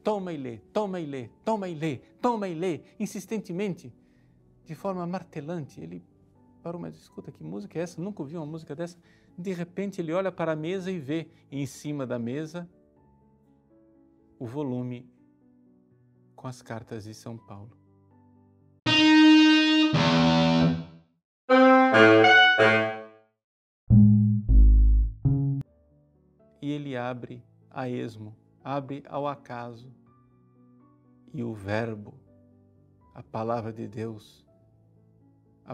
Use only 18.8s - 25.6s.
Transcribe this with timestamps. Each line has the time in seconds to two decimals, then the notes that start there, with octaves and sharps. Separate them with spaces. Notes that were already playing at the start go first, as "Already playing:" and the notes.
18.87 D#4
19.95 E2
21.50 C4
21.92 A2
22.23 F#5
22.58 A2
23.90 A2 G#3
24.49 G#1
25.25 C#3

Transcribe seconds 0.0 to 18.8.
toma e lê, toma e lê, toma e lê, toma e lê, insistentemente, de forma martelante. Ele parou, mas escuta, que música é essa? Nunca ouvi uma música dessa. De repente ele olha para a mesa e vê em cima da mesa o volume com as cartas de São Paulo